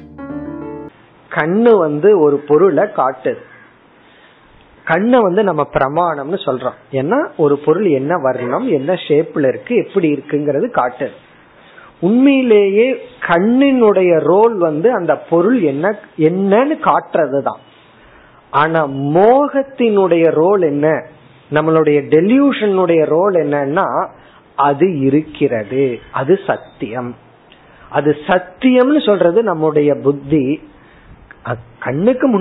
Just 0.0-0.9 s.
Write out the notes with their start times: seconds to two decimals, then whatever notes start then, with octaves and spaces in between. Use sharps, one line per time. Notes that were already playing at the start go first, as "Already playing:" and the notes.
Already playing: D#2 D3
0.18 C#4
0.30 D#2 D3 D4
0.46 E4
0.62 A4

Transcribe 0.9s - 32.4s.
கண்ணு வந்து ஒரு பொருளை காட்டுது. கண்ணை வந்து நம்ம பிரமாணம்னு சொல்றோம். ஏன்னா ஒரு பொருள் என்ன வர்ணம் என்ன ஷேப்ல இருக்கு எப்படி இருக்குங்கிறது காட்டுது. உண்மையிலேயே கண்ணினுடைய ரோல் வந்து அந்த பொருள் என்ன என்னன்னு காட்டுறது தான் ஆனா மோகத்தினுடைய ரோல் என்ன? நம்மளுடைய டெலியூஷனுடைய ரோல் என்னன்னா அது இருக்கிறது. அது சத்தியம். அது சத்தியம்னு சொல்றது நம்முடைய புத்தி. கண்ணுக்கு